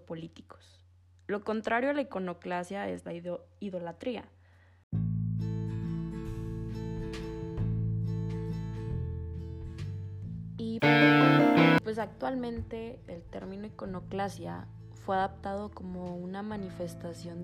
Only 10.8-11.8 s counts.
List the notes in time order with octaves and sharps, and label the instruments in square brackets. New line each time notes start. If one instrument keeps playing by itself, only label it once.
[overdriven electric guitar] D3 [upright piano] A#3 D4
[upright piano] A#3 D4
C4 E4
A#3 D4
[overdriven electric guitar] E3 [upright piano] C4 E4